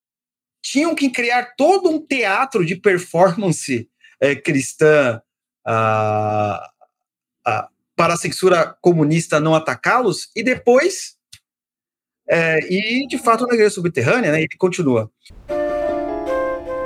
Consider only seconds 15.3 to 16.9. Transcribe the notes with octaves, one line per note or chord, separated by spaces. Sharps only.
D4 F4 D5
D4 F4
E4
D4 F4
E4 G#4
C5
C5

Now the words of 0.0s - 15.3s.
tinham que criar todo um teatro de performance é, cristã ah, ah, para a censura comunista não atacá-los, e depois, é, e de fato na igreja subterrânea, né, ele continua.